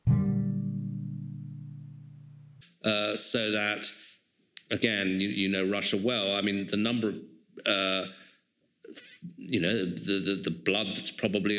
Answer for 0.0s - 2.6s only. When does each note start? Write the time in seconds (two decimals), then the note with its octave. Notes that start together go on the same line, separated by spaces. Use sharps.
0.07 A#2 D3 F#3 G3